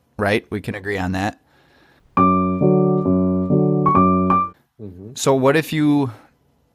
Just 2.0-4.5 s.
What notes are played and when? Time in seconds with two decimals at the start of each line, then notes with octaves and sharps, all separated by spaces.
2.17 F#2 D6
2.61 D3 F#3
3.05 F#2
3.50 D3 F#3
3.86 C#6
3.94 F#2 D6
4.30 D6